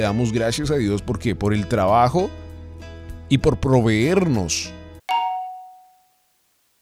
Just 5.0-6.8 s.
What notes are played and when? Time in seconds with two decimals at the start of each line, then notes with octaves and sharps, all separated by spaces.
5.09 F#5 A#5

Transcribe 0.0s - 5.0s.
damos gracias a Dios porque por el trabajo y por proveernos